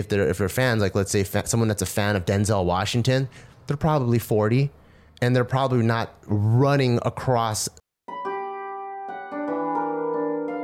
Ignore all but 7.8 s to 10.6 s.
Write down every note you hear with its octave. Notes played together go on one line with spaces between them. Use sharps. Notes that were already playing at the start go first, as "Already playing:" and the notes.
B5
G4
F#5
D4
E3
A#4
D4
F5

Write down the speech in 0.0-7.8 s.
if they're if they're fans, like let's say fa- someone that's a fan of Denzel Washington, they're probably forty, and they're probably not running across